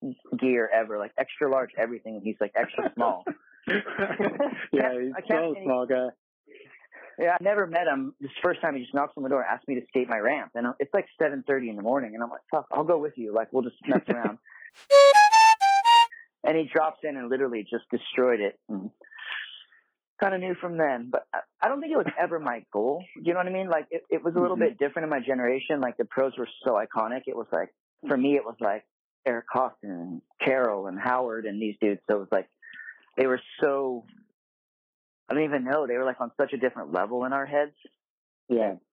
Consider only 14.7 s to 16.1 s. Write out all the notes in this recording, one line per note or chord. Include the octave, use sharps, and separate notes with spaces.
C#5
G#5
A5
G5
A#5